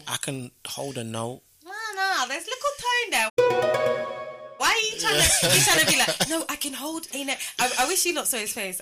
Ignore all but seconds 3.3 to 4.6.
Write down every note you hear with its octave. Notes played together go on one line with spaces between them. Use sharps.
B4
F#4
D#5
C#5
C#5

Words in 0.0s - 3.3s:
I can hold a note. No, no, there's little tone there.